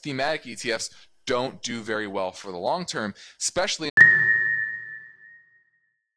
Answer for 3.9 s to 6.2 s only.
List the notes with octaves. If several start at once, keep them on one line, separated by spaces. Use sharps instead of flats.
A6 A#6